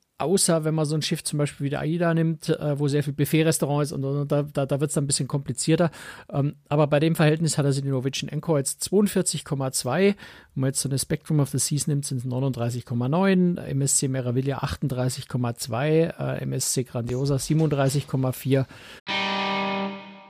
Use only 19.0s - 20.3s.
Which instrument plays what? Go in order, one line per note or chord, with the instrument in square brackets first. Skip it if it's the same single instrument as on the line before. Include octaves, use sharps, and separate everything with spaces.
[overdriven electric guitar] G3 D#4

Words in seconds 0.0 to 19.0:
Außer wenn man so ein Schiff zum Beispiel wie der AIDA nimmt, äh, wo sehr viel Buffet-Restaurant ist und, und, und da, da, da wird es dann ein bisschen komplizierter. Ähm, aber bei dem Verhältnis hat er sie die Norwegian Encore jetzt 42,2. Wenn man jetzt so eine Spectrum of the Seas nimmt, sind es 39,9, MSC Meraviglia 38,2, äh, MSC Grandiosa 37,4.